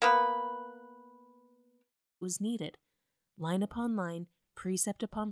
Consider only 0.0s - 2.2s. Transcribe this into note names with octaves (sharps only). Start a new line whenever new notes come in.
A#3 B3 B4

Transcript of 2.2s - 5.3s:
was needed, line upon line, precept upon